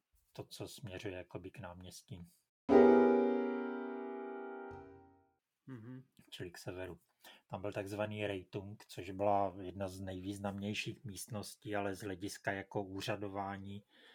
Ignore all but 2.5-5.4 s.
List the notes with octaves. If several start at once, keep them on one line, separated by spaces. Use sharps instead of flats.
B3 C#4 E4 G4 G#4 A#4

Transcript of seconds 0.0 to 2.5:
to, co směřuje jakoby k náměstí,